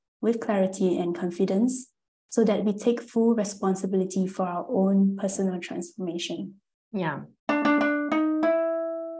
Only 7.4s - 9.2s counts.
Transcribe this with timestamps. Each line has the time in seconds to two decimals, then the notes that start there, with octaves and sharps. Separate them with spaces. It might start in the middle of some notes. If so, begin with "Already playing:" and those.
7.49 D4
7.65 D4
7.81 D4
8.12 D#4
8.43 E4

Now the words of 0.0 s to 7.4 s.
with clarity and confidence so that we take full responsibility for our own personal transformation. Yeah,